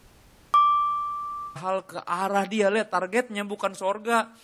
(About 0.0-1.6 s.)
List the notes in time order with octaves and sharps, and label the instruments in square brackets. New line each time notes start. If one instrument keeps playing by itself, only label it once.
[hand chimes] D6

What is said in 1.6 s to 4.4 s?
hal ke arah dia lihat targetnya bukan sorga